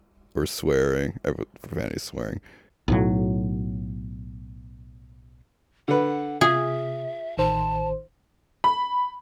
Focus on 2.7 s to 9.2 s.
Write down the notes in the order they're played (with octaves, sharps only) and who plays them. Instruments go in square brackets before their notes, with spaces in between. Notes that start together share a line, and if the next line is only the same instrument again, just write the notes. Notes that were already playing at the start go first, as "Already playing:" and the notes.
[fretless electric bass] B1 A2 F#3
[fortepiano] D3 B4 [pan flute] F#5
[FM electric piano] C3 [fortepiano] F4 [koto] G#4 [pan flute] E5
[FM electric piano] A1 D#3 C5 [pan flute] A5
[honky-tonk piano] B5